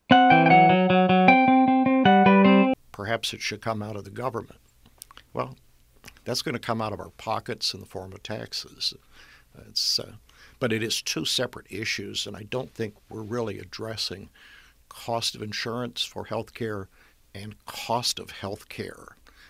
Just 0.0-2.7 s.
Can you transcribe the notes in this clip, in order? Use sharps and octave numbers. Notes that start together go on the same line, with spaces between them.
C4 F#5
E3 G5
G5
F#3 F#5
F#3
F#3
F#3
C4 G5
C4
C4
C4
G3 F#5
G3 B4
C4 C5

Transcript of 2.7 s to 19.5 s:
perhaps it should come out of the government. Well, that's going to come out of our pockets in the form of taxes. It's uh, but it is two separate issues, and I don't think we're really addressing cost of insurance for health care and cost of health care.